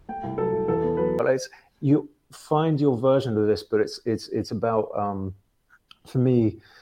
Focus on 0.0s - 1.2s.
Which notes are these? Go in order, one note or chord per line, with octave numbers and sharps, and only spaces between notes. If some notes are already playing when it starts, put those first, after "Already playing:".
A3 G5
C2
F#3 A4
C2
E2 A4
B3
F#3 B4